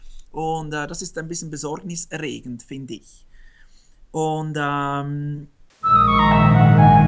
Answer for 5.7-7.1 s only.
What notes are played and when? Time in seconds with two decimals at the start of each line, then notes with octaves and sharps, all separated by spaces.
5.84 A#1 G#2 D#3 E6
5.96 D#6
6.08 C#6
6.19 A#5
6.32 E5
6.54 F#5
6.78 G#5